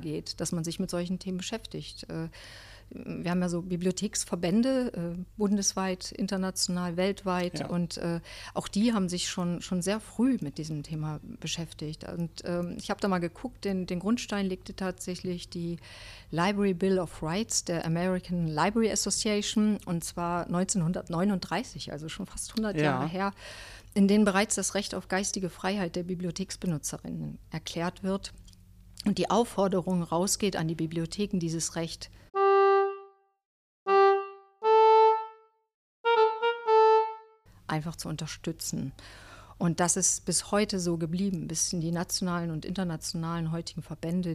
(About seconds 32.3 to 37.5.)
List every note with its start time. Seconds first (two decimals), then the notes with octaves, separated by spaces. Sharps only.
32.35 G4
33.88 G4
34.64 A4
36.05 A#4
36.16 A4
36.42 A#4
36.67 A4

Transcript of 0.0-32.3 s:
geht, dass man sich mit solchen Themen beschäftigt. Äh, wir haben ja so Bibliotheksverbände, äh, bundesweit, international, weltweit. Ja. Und äh, auch die haben sich schon, schon sehr früh mit diesem Thema beschäftigt. Und ähm, ich habe da mal geguckt, den, den Grundstein legte tatsächlich die Library Bill of Rights der American Library Association, und zwar 1939, also schon fast 100 ja. Jahre her in denen bereits das Recht auf geistige Freiheit der Bibliotheksbenutzerinnen erklärt wird und die Aufforderung rausgeht an die Bibliotheken, dieses Recht